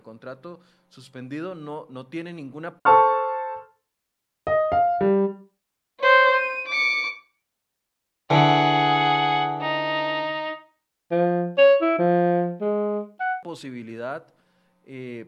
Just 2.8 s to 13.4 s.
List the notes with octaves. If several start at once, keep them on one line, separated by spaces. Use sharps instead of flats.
A4 C5 A5 C#6 F6
D#5
F5
G3
C5 C#5
D#7
D6 C#7
D3 E3 G#4 F#5
D#4
F3
C#5
E4
F3
G#3
F#5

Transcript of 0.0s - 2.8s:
contrato suspendido, no, no tiene ninguna